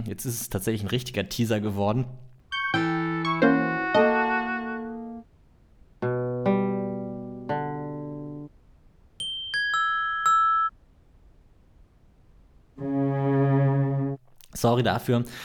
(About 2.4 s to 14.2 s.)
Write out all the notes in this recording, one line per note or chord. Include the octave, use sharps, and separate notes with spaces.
C#6 G6
E3 A4 G5
E4 C#6
A#3 C#4 F#4 C5
A#3 A4 D#5 A5
B2
G3
D3
G7
G#6
E6
E6
C#3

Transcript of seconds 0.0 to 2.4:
Jetzt ist es tatsächlich ein richtiger Teaser geworden.